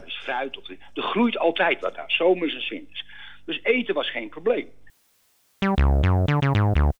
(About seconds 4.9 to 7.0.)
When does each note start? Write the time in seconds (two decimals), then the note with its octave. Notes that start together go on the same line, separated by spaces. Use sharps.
5.62 G3
5.78 C#2
6.03 F#2
6.28 D3
6.42 C#3
6.55 G#2
6.75 D2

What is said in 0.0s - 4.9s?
fruit. Of er, er groeit altijd wat daar, zomers en winters. Dus eten was geen probleem.